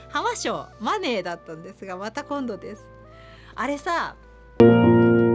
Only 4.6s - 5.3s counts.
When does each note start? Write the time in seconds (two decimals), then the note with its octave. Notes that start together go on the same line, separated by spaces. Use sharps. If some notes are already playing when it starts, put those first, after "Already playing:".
Already playing: A#2 A#3 A#4
4.68 F3
4.84 A#2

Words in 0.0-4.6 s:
浜賞マネーだったんですがまた今度です。あれさ